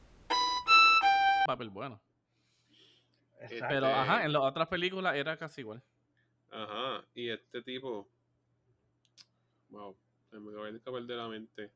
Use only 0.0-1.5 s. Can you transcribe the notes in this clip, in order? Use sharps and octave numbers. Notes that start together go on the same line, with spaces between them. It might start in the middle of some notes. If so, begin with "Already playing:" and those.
B5
E6
G5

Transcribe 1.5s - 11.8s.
papel bueno. exacto. Pero, Este- ajá, en las otras películas era casi igual. Ajá. Y este tipo. Wow. Se me acaba de escapar de la mente.